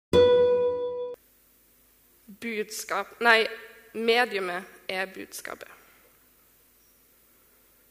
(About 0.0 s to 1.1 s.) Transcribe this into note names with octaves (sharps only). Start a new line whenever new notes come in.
B4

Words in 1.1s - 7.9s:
Budskap Nei, mediumet er budskapet.